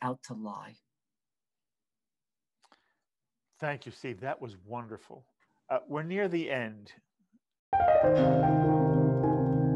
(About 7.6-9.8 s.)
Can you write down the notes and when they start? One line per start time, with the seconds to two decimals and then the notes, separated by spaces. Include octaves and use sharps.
7.73 G5
7.80 F5
7.88 D#5
7.95 D5
8.03 D#3 C5
8.18 C3
8.24 F5
8.34 C3
8.43 G5
8.48 D#3
8.64 D#3
8.79 C3
8.93 C3
9.08 D#3
9.23 D#3 G#5
9.39 C3
9.53 C3